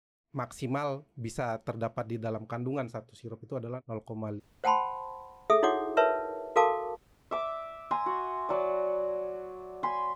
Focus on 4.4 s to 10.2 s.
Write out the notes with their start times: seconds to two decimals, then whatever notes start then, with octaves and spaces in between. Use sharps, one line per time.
4.64 C5 F#5 G5 A5 B5 C6
5.50 G#4 A4 E5 D#6
5.63 D#4 E4 F#4 C#5 F#5 D6
5.97 A#4 B4 C#5 E5 A5
6.56 F#4 A4 A#4 F5 A5 D6
7.31 E5 D6
7.91 G#5 A#5 C6
8.06 F#4
8.49 F#3 D5
9.83 G#5 B5 C6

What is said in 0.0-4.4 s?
maksimal bisa terdapat di dalam kandungan satu sirup itu adalah 0,5